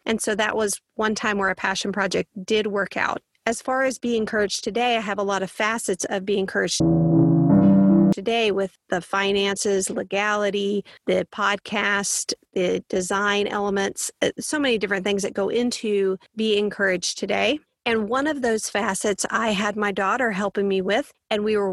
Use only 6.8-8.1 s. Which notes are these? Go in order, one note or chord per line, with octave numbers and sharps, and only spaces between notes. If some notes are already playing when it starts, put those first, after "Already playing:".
Already playing: E2 C#3 E3
C#3 E3
G2
E3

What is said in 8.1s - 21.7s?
Today with the finances, legality, the podcast, the design elements, uh, so many different things that go into Be Encouraged Today. And one of those facets I had my daughter helping me with, and we were